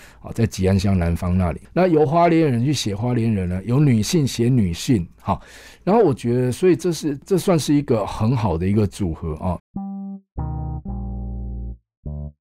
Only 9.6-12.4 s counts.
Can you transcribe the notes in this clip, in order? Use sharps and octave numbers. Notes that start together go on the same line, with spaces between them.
G3
C#2 B2 D#3
A#1 G3
D2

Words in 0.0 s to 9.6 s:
好在吉安乡南方那里。那由花莲人去写花莲人呢，由女性写女性，好。然后我觉得，所以这是这算是一个很好的一个组合啊。